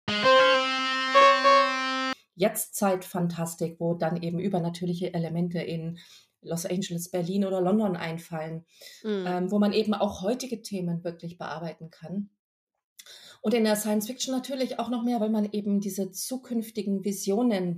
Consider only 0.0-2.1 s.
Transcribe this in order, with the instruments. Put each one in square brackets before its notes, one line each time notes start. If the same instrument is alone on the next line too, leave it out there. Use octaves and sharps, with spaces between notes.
[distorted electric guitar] G#3
[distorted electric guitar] C4 [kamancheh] C5
[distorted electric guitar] C#4
C4
[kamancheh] C#5
C#5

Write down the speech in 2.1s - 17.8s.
Jetztzeit-Fantastik, wo dann eben übernatürliche Elemente in Los Angeles, Berlin oder London einfallen, mhm. ähm, wo man eben auch heutige Themen wirklich bearbeiten kann. Und in der Science Fiction natürlich auch noch mehr, weil man eben diese zukünftigen Visionen